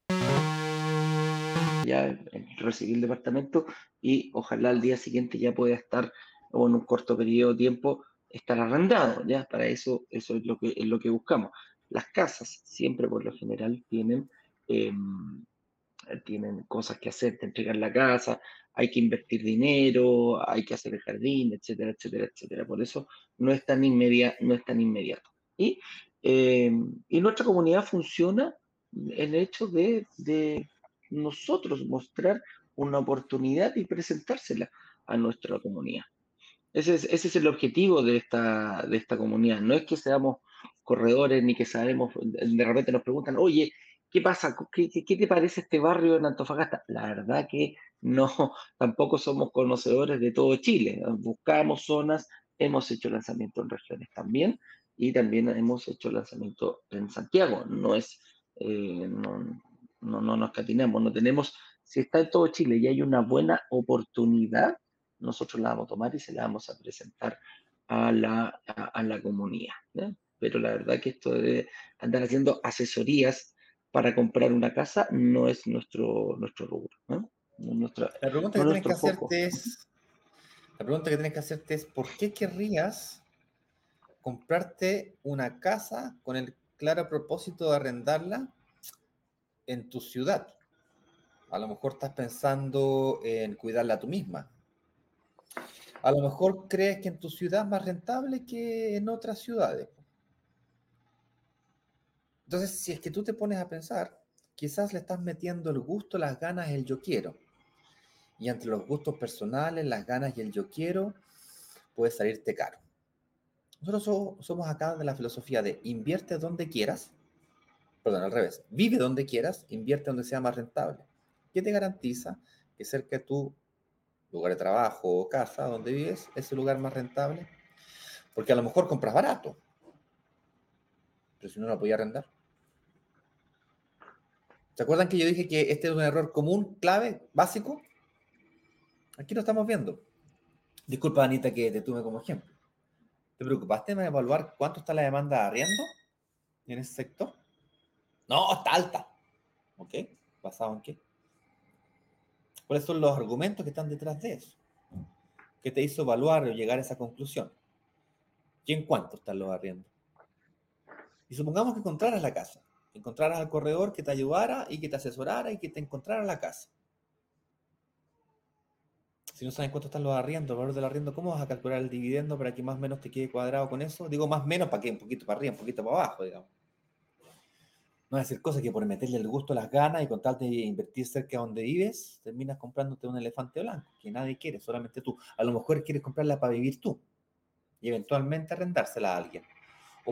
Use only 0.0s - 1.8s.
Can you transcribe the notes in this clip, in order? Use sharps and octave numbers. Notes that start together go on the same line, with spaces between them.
F#3
B2
C#3
D#3
E3
D#3